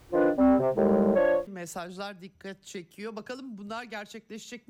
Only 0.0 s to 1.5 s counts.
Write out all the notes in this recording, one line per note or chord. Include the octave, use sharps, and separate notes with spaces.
D#3 F3 D4 F4 B4
G3 C4
C3
D#2 A2 G3 G#3
F3 D4 C#5